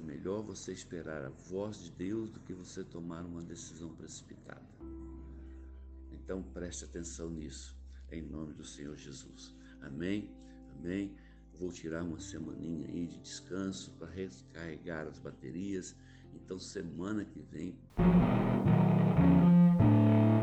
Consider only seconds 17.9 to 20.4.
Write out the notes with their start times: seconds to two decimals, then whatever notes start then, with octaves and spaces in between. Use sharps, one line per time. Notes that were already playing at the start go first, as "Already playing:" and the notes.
17.98 G#1 F3 F#3
18.19 D#1 B2 G3 B3
18.65 A#2 D#3 F#3
19.16 E2 D3 F3 C#4
19.41 F3
19.80 A2 A3 D4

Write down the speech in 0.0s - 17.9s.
melhor você esperar a voz de Deus do que você tomar uma decisão precipitada. Então preste atenção nisso em nome do Senhor Jesus. Amém? Amém? Vou tirar uma semaninha aí de descanso para recarregar as baterias. Então, semana que vem,